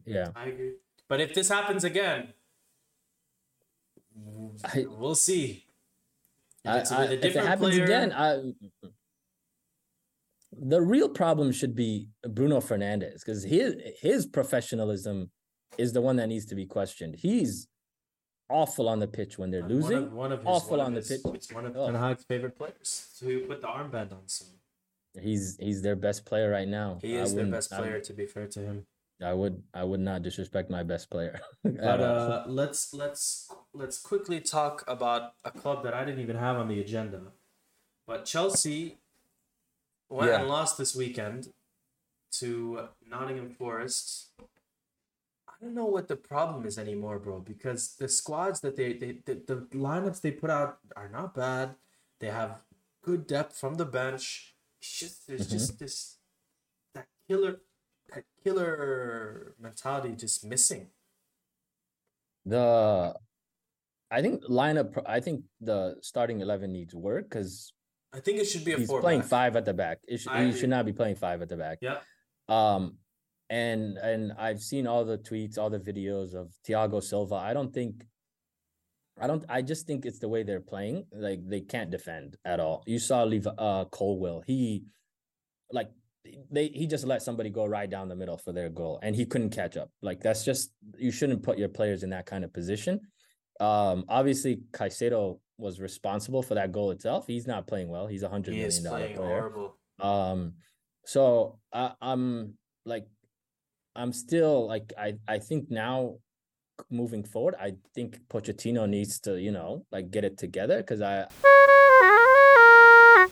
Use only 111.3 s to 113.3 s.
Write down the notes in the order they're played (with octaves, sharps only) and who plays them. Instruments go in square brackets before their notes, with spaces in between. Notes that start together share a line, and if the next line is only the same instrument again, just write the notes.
[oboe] C#5
C#5
C5
F#4
G#4
A#4
C5
C#5
A#4
F#4